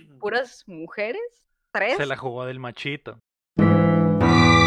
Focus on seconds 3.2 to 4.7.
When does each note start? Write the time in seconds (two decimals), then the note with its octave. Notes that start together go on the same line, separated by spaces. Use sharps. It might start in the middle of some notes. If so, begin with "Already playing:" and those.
3.59 G#2 E3 G#3 D4 B6
4.20 E2 G#2 B3 D6 F6 B6